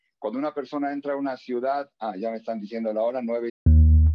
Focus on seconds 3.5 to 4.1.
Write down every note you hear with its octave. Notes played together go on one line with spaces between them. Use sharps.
D#2